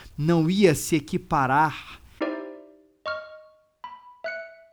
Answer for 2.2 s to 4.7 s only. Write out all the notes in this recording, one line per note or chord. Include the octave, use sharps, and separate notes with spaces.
D#4 E4 G4 C5 D5 E5
D#5 C#6 F6
B5
E5 F#6 C#7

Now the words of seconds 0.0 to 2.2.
não ia se equiparar